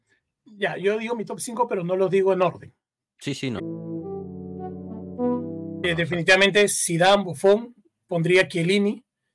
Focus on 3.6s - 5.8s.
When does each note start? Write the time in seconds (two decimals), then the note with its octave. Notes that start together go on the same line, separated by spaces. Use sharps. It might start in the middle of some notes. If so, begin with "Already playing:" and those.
Already playing: A2 E3
3.99 F#2 D3 G4
4.59 F#4
4.88 A3
5.17 G2 E3 B3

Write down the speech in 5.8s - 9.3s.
Eh, definitivamente, Zidane, Buffon, pondría Chiellini,